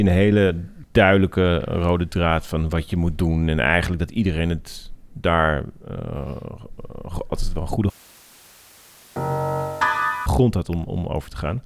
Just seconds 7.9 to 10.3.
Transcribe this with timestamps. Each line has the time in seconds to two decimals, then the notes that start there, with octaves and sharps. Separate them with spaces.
9.16 F#1
9.81 B5 D6 D#6 F#6 G#6 A6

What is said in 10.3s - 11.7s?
grond had om, om over te gaan.